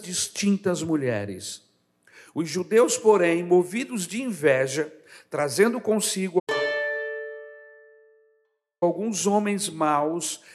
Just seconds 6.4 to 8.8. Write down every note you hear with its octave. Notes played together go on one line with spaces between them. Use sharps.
A4 D5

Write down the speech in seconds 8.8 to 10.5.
alguns homens maus